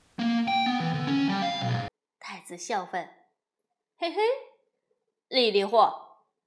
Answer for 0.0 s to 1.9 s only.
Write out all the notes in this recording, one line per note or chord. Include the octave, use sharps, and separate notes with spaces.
A#3
G5
B3
E3
D3
C#4
G3
F5
B1
G#2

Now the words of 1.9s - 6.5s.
太子笑问：“嘿嘿，丽丽货，